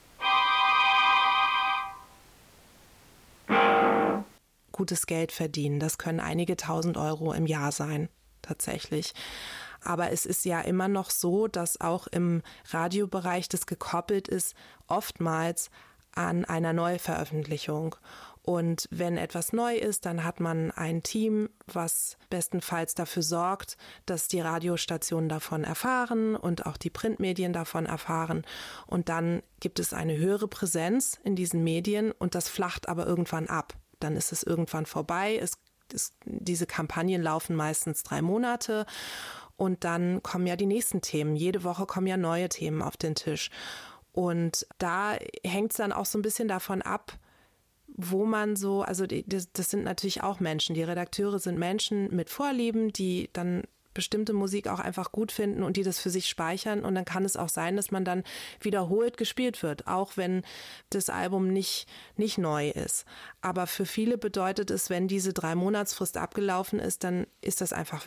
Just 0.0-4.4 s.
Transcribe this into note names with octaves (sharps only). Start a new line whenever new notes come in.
G5 B5 C6 D6 D#6 G6
B1 G#2 G#3 A#4 G5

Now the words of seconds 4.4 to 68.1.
gutes Geld verdienen. Das können einige tausend Euro im Jahr sein, tatsächlich. Aber es ist ja immer noch so, dass auch im Radiobereich das gekoppelt ist, oftmals an einer Neuveröffentlichung. Und wenn etwas neu ist, dann hat man ein Team, was bestenfalls dafür sorgt, dass die Radiostationen davon erfahren und auch die Printmedien davon erfahren. Und dann gibt es eine höhere Präsenz in diesen Medien und das flacht aber irgendwann ab. Dann ist es irgendwann vorbei. Es, es, diese Kampagnen laufen meistens drei Monate und dann kommen ja die nächsten Themen. Jede Woche kommen ja neue Themen auf den Tisch. Und da hängt es dann auch so ein bisschen davon ab, wo man so, also das, das sind natürlich auch Menschen. Die Redakteure sind Menschen mit Vorlieben, die dann bestimmte Musik auch einfach gut finden und die das für sich speichern. Und dann kann es auch sein, dass man dann wiederholt gespielt wird, auch wenn das Album nicht, nicht neu ist. Aber für viele bedeutet es, wenn diese drei Monatsfrist abgelaufen ist, dann ist das einfach